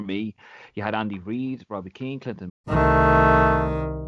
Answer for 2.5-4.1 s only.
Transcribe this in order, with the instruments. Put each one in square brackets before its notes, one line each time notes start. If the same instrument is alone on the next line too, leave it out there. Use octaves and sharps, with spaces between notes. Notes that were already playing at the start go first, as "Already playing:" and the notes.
[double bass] C2 D#3 [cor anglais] A3